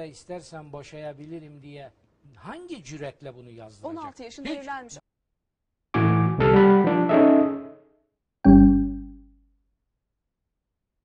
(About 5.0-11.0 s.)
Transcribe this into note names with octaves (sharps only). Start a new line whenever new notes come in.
A2 E3 F#4 G#5 D6
C2 C3 G3 A4 F6
G3 F#5 B5
F3 D4
C#4 D#4 G#4 A4 D#5 E5
G1 G3 C#4 G5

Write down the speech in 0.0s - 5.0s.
de istersem boşayabilirim diye hangi cüretle bunu yazdıracak? 16 yaşında evlenmiş.